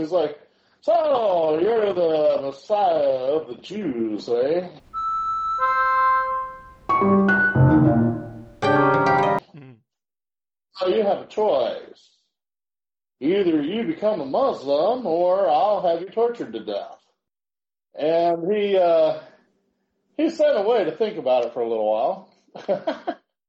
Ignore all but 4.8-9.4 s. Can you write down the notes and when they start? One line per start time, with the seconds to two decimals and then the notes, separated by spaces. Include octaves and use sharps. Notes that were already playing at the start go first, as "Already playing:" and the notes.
4.94 E6
5.61 C5
6.89 C#6
7.01 G3
7.28 F#6
7.55 F1
7.69 D#2
7.85 A#2
8.62 C#3 D4 G4 G5
8.75 C#4 D#4
8.94 F3
9.06 G4 F5 B5
9.18 G3 D#5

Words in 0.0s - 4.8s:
He's like, "So you're the Messiah of the Jews, eh?